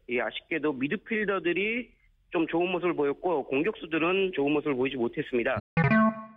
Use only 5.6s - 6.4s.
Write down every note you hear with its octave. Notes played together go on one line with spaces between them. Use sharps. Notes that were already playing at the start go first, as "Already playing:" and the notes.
E3
C#3
A3